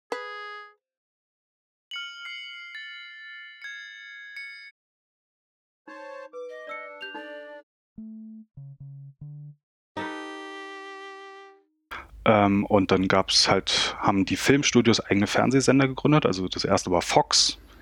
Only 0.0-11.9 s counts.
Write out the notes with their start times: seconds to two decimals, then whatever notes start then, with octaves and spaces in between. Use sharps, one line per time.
0.12 G#4 B4
1.91 F6 C#7 F#7
2.25 F6 C7
2.75 A6
3.62 G#6 C#7
4.37 C#7
5.88 D#4 C5 C#5 A5
6.33 B4 D6
6.49 D#5
6.67 D4 D5 E6 C#7
7.01 G4 G6 F7
7.14 D#4 A4 D5 A5
7.98 A3
8.57 C#3
8.80 C#3
9.21 D3
9.97 D#4 G4 A4 B4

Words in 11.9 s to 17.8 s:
Ähm, und dann gab's halt, haben die Filmstudios eigene Fernsehsender gegründet. Also das erste war Fox,